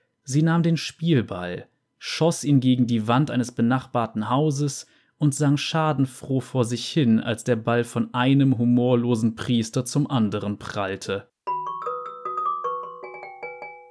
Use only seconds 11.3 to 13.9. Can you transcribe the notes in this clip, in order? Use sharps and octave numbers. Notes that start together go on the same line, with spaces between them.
F#4 B5
C#6
E6
B4 D#6
E6
F#4 D#6
D#6
D6
B4 C#6
C6
F#4 G#5
G#5
G5
B4 G#5
G#5